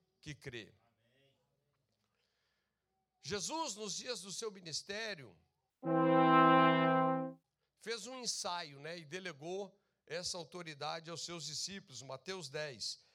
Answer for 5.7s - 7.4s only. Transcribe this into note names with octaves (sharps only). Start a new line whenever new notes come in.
E3 C4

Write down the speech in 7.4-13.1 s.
fez um ensaio né, e delegou essa autoridade aos seus discípulos, Mateus 10.